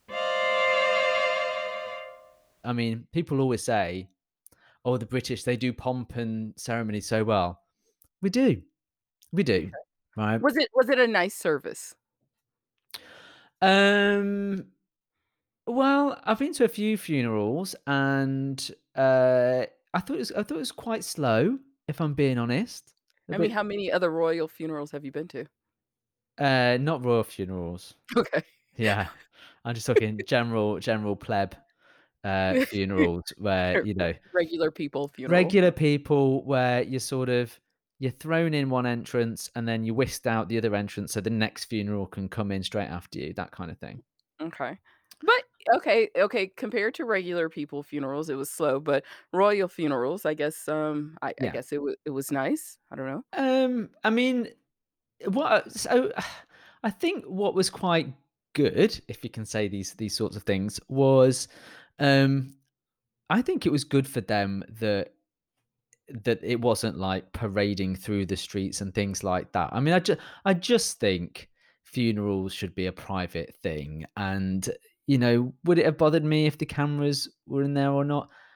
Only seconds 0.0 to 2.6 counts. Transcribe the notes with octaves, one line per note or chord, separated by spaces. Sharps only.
C5 D5 D#5 F5